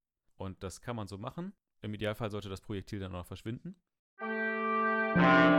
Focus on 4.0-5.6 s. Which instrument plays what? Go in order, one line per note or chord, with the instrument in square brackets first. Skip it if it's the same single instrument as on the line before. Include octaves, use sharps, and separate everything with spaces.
[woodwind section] A3 G4
[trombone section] F#2 C3 [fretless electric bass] F3 [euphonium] D4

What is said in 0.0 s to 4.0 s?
Und das kann man so machen. Im Idealfall sollte das Projektil dann auch verschwinden.